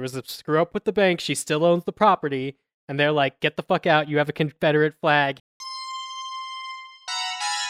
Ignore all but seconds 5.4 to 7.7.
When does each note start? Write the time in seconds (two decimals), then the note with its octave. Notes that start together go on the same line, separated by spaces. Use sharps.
5.60 C6
7.08 F#5 A#5 B5 E6
7.40 G#5 B5 E6 F6 A6 A#6